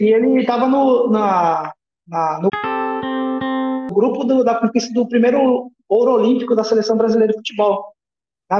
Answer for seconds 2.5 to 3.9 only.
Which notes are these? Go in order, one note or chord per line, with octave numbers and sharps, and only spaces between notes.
G#4
C4 G4 A4
C4
C4